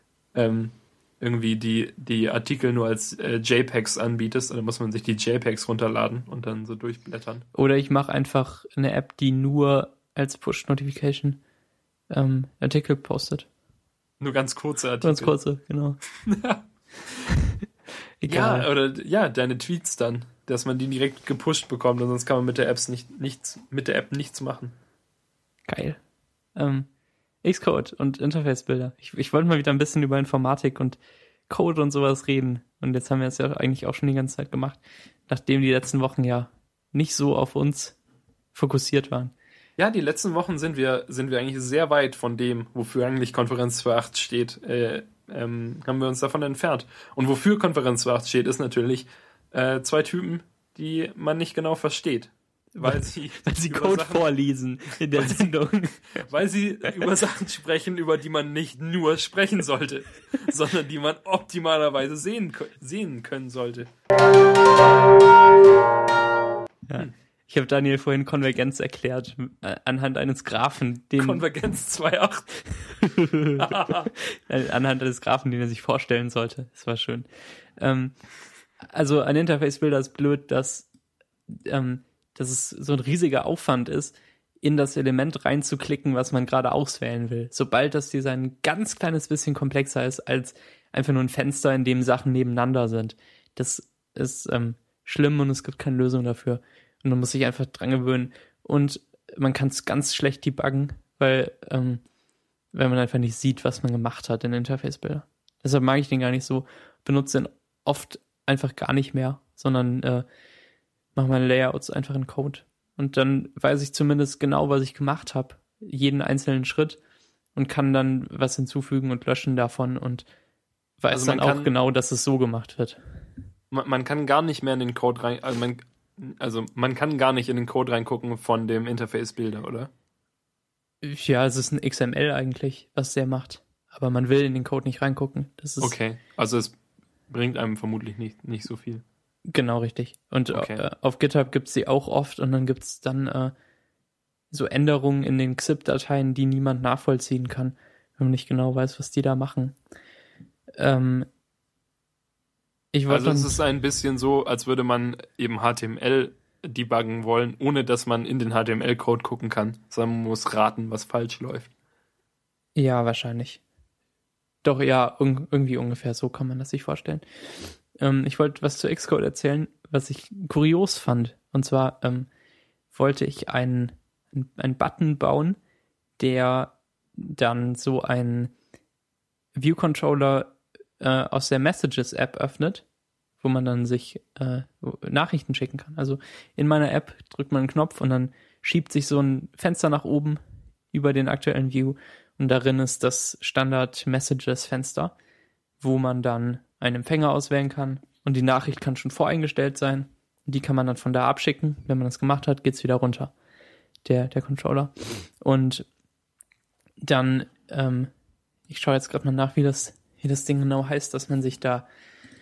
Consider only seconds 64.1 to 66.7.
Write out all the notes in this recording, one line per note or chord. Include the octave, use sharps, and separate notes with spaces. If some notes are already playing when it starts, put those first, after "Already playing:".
Already playing: C3 G3
F4
G4
A#4
C5
C3 G3 A#3 A#4
A#4
A#2 F3 G#3
A#4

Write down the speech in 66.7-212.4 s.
Ja. Ich habe Daniel vorhin Konvergenz erklärt, äh, anhand eines Graphen, den, Konvergenz 2.8. äh, anhand eines Graphen, den er sich vorstellen sollte. Das war schön. Ähm, also ein Interface-Bilder ist blöd, dass, ähm, dass es so ein riesiger Aufwand ist, in das Element reinzuklicken, was man gerade auswählen will. Sobald das Design ein ganz kleines bisschen komplexer ist als einfach nur ein Fenster, in dem Sachen nebeneinander sind. Das ist ähm, schlimm und es gibt keine Lösung dafür. Und man muss sich einfach dran gewöhnen. Und man kann es ganz schlecht debuggen, weil, ähm, weil man einfach nicht sieht, was man gemacht hat in Interface-Bilder. Deshalb mag ich den gar nicht so, benutze den oft einfach gar nicht mehr, sondern äh, mache meine Layouts einfach in Code. Und dann weiß ich zumindest genau, was ich gemacht habe, jeden einzelnen Schritt und kann dann was hinzufügen und löschen davon und weiß Also dann auch kann- genau, dass es so gemacht wird. man, man kann gar nicht mehr in den Code rein, also man, also man kann gar nicht in den Code reingucken von dem Interface-Bilder, oder? Ja, es ist ein XML eigentlich, was der macht. Aber man will in den Code nicht reingucken. Das ist Okay, also es bringt einem vermutlich nicht, nicht so viel. Genau richtig. Und Okay. äh, auf GitHub gibt's sie auch oft und dann gibt's dann äh, so Änderungen in den XIP-Dateien, die niemand nachvollziehen kann, wenn man nicht genau weiß, was die da machen. Ähm, ich Also es ist ein bisschen so, als würde man eben HTML debuggen wollen, ohne dass man in den HTML-Code gucken kann, sondern man muss raten, was falsch läuft. Ja, wahrscheinlich. Doch, ja, irgendwie ungefähr so kann man das sich vorstellen. Ähm, ich wollte was zu Xcode erzählen, was ich kurios fand. Und zwar ähm, wollte ich einen, einen, Button bauen, der dann so einen View-Controller äh, aus der Messages-App öffnet, wo man dann sich äh, Nachrichten schicken kann. Also in meiner App drückt man einen Knopf und dann schiebt sich so ein Fenster nach oben über den aktuellen View und darin ist das Standard Messages Fenster, wo man dann einen Empfänger auswählen kann und die Nachricht kann schon voreingestellt sein. Die kann man dann von da abschicken. Wenn man das gemacht hat, geht's wieder runter. Der, der Controller. Und dann, ähm, ich schaue jetzt gerade mal nach, wie das, wie das Ding genau heißt, dass man sich da